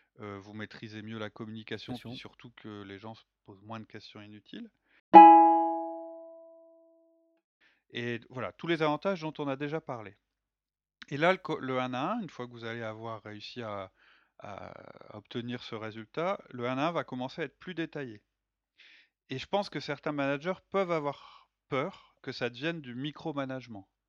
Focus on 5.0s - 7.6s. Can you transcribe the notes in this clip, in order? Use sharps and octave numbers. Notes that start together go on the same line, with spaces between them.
E4 G#5